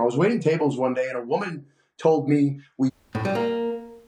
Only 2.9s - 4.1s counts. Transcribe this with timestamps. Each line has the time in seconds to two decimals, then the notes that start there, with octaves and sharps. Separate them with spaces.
3.15 A2
3.25 G3
3.35 A#3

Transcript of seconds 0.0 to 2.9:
was waiting tables one day and a woman told me we